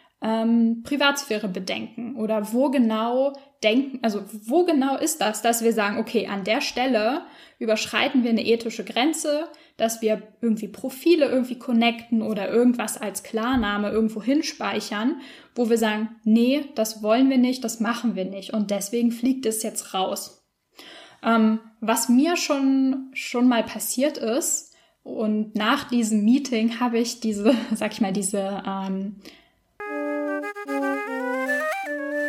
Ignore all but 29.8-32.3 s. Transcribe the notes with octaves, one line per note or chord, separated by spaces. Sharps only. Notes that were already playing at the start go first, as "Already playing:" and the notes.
Already playing: G#4
D4
G4
G#4
G#4
C#4 G#4
G4
G#4
C4 A#4
B4
C5
D5
D#5
G5
D4 D5
C#5
D5